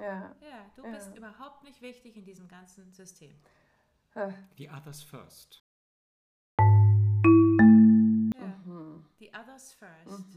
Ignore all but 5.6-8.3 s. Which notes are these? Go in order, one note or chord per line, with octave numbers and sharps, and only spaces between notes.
G#2
E4
A3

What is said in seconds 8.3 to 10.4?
Ja. Mhm. The others first.